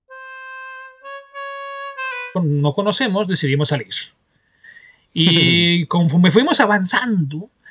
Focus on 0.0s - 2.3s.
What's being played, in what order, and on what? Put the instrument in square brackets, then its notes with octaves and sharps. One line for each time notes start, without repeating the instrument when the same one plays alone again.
[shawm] C5
C#5
C#5
C5
B4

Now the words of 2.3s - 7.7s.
no conocemos, decidimos salir. Y conforme fuimos avanzando,